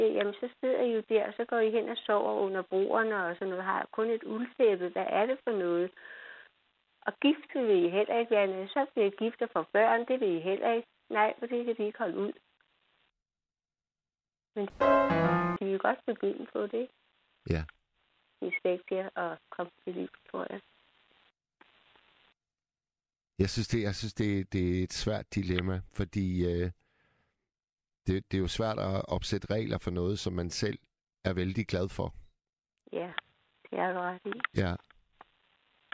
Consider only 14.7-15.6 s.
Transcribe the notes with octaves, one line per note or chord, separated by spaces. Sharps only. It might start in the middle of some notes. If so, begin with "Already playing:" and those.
C#4 C5 D#5 E5
E3
F3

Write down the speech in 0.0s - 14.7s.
jeg, jamen så sidder I jo der, og så går I hen og sover under bordene og sådan noget, har kun et uldtæppe. Hvad er det for noget? Og gift vil I heller ikke med. Så bliver I gifter for børn, det vil I heller ikke. Nej, for det kan de ikke holde ud. Men